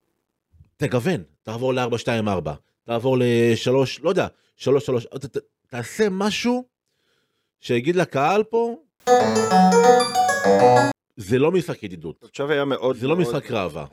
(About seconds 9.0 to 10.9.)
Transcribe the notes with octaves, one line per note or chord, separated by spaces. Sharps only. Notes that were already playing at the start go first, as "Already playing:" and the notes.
B3
A2
A4
F#3
A#4
B3
D6
F#5
C#5
G2
B2
C#4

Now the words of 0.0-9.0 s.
תגוון, תעבור ל-4-2-4, תעבור ל-3, לא יודע, 3-3, ת- ת- תעשה משהו שיגיד לקהל פה,